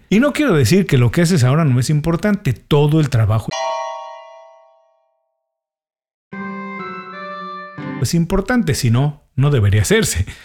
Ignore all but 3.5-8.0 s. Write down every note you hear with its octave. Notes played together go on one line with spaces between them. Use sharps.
D#5 E5 G5 A#5 B5 C#6
G3 C5
F#3 E6
D5
D3 G3 C4 D4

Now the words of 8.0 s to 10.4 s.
es importante, sino no debería hacerse.